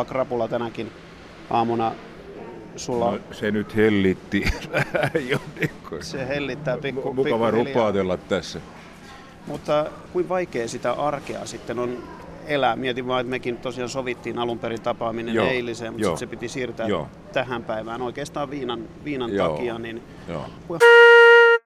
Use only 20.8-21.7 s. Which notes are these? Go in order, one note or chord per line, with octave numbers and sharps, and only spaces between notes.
A#4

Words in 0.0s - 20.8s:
krapula tänäkin aamuna sulla... No, se nyt hellitti. Se hellittää pikku, Mukava rupaatella tässä. Mutta kuin vaikea sitä arkea sitten on elää. Mietin vaan, että mekin tosiaan sovittiin alun perin tapaaminen Joo. eiliseen, mutta sitten se piti siirtää Joo. tähän päivään oikeastaan viinan, viinan Joo. takia. Niin Joo. kuin